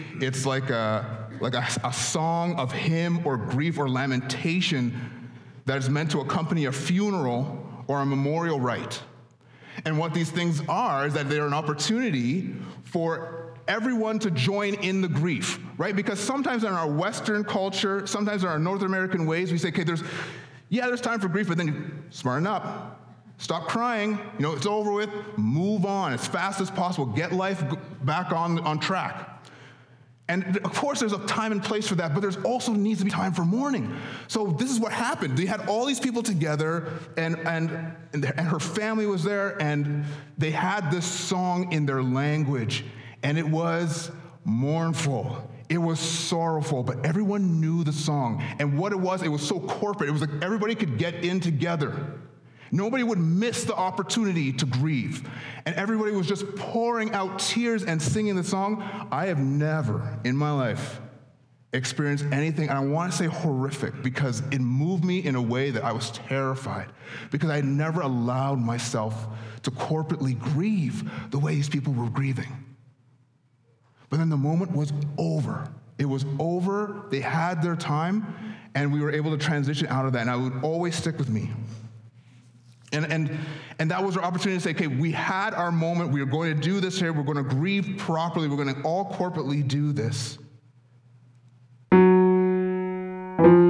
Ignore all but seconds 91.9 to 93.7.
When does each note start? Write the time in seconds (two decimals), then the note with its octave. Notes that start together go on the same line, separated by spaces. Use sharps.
91.92 F#3
93.39 E3
93.44 F3